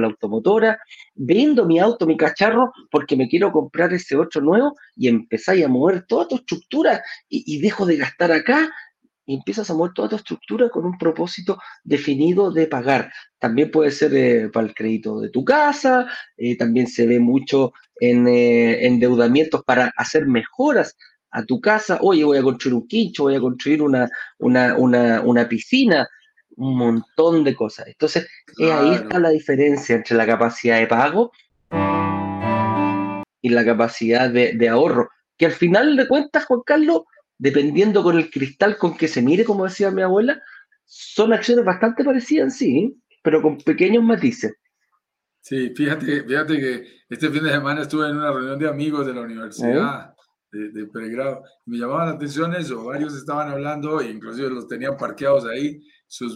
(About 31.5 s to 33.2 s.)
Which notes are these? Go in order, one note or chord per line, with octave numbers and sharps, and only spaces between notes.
G2 E3 G3 D4
A2 G3 E4
D4